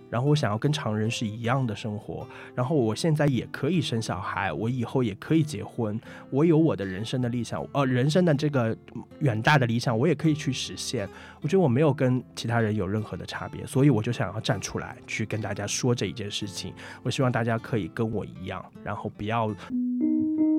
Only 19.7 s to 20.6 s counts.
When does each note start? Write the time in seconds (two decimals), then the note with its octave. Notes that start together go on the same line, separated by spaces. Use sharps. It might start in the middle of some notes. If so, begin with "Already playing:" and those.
Already playing: B3
20.01 D#4
20.38 D#4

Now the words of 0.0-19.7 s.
然后我想要跟常人是一样的生活，然后我现在也可以生小孩，我以后也可以结婚，我有我的人生的理想，呃，人生的这个远大的理想，我也可以去实现。我觉得我没有跟其他人有任何的差别，所以我就想要站出来去跟大家说这一件事情。我希望大家可以跟我一样，然后不要